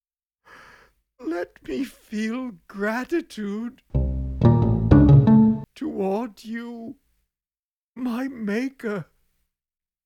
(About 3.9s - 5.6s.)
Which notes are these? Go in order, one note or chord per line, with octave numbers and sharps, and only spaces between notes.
C2
D#1 A#2
A1
C#2 G#2 C#3 D4
A#2 C#3
A3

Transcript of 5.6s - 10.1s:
toward you, my Maker.